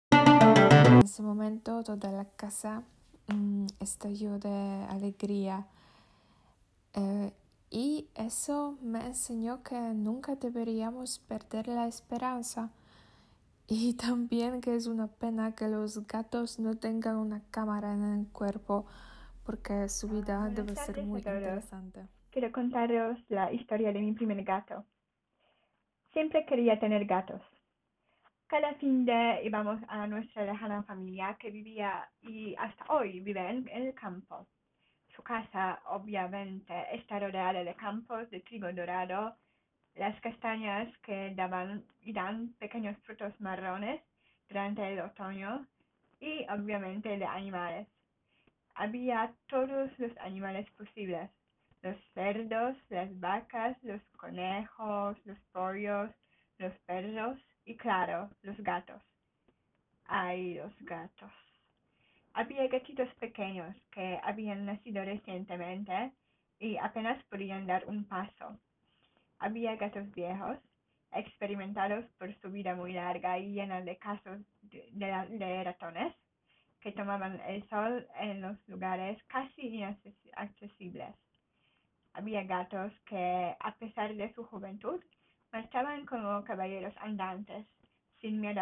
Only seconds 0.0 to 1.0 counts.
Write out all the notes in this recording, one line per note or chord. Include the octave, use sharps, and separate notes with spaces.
D4
D4
A3
G3
D3
B2